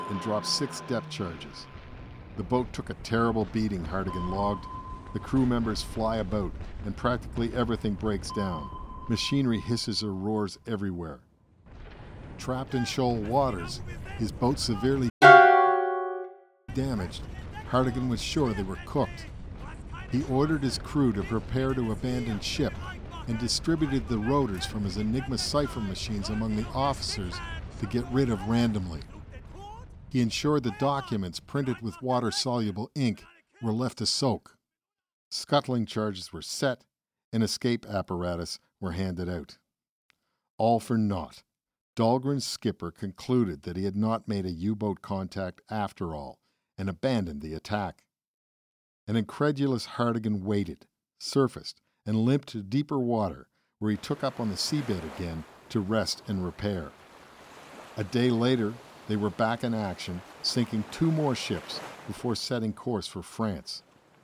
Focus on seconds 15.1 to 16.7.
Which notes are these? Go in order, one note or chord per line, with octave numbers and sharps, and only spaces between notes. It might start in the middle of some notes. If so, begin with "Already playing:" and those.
F#4 G4 C#5 F5 F#5